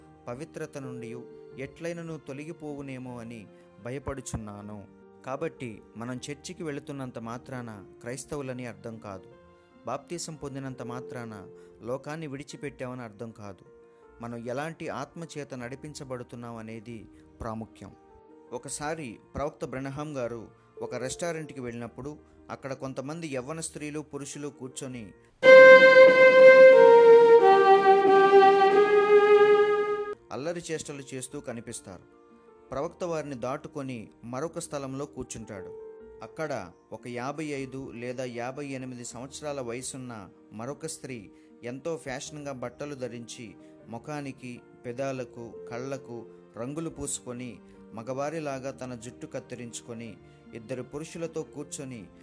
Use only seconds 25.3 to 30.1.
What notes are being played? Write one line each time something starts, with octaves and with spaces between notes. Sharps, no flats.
C5
C5
C5
A#4
G4
G4
G#4